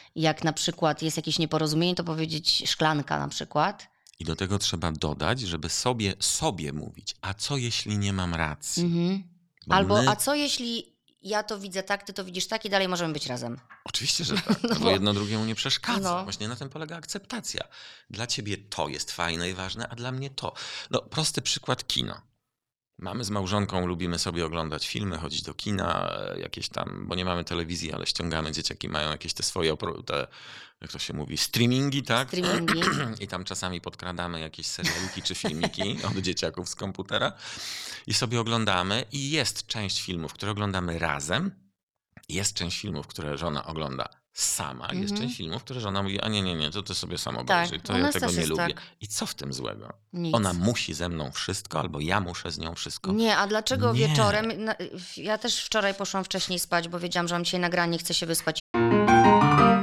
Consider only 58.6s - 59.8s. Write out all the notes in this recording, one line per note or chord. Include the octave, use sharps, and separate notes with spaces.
A#2
G#3
A#2 G5
G#3 A#5
D3 D6
D6
G3 A#3 D#6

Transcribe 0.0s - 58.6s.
Jak na przykład jest jakieś nieporozumienie, to powiedzieć szklanka na przykład. I do tego trzeba dodać, żeby sobie, sobie mówić, a co jeśli nie mam racji? Mhm. Bo Albo, my- a co jeśli ja to widzę tak, ty to widzisz tak i dalej możemy być razem? Oczywiście, że tak, No bo bo- jedno drugiemu nie przeszkadza. No. Właśnie na tym polega akceptacja. Dla ciebie to jest fajne i ważne, a dla mnie to. No, prosty przykład kino. Mamy z małżonką, lubimy sobie oglądać filmy, chodzić do kina, e, jakieś tam, bo nie mamy telewizji, ale ściągamy, dzieciaki mają jakieś te swoje, te, jak to się mówi, streamingi, tak? Streamingi. I tam czasami podkradamy jakieś serialiki czy filmiki od dzieciaków z komputera i sobie oglądamy. I jest część filmów, które oglądamy razem, jest część filmów, które żona ogląda sama, jest Mhm. część filmów, które żona mówi, a nie, nie, nie, to ty sobie sam Tak, obejrzyj, to u ja tego nie jest lubię. tak. I co w tym złego? Nic. Ona musi ze mną wszystko, albo ja muszę z nią wszystko. Nie, a dlaczego Nie. wieczorem? Ja też wczoraj poszłam wcześniej spać, bo wiedziałam, że mam dzisiaj nagranie, chcę się wyspać